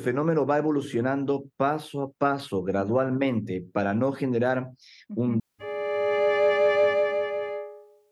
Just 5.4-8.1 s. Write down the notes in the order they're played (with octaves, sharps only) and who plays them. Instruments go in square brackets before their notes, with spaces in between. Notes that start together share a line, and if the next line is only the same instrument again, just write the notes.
[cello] G#4 D5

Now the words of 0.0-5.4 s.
fenómeno va evolucionando paso a paso, gradualmente, para no generar un